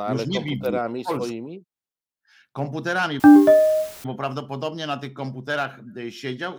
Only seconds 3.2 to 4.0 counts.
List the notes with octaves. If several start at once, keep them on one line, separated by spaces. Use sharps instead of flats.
D4
G4
D#5